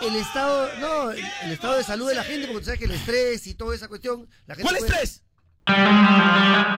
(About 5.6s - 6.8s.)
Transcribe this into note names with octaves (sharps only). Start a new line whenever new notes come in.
G3
G#3
G3
F3
G3
G#3